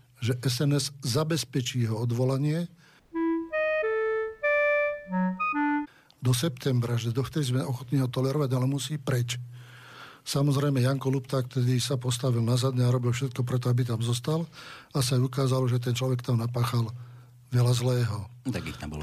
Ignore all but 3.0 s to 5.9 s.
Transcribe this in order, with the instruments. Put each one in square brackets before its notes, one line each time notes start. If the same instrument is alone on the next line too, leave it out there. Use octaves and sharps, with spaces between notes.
[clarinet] E4
D#5
A4
D5
F#3
D#6
D4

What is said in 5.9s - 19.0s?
do septembra, že dovtedy sme ochotní ho tolerovať, ale musí preč. Samozrejme, Janko Lupták tedy sa postavil na zadne a robil všetko preto, aby tam zostal a sa ukázalo, že ten človek tam napáchal veľa zlého. Tak ich tam bolo.